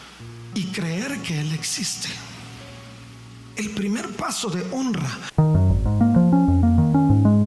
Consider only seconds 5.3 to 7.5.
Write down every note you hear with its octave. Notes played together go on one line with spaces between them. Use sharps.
D#3
F#2
G#1
G#2
A#3
F3
C#4
F2
A#3
D#3
C#4
G#2
G#3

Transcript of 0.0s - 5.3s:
y creer que Él existe. El primer paso de honra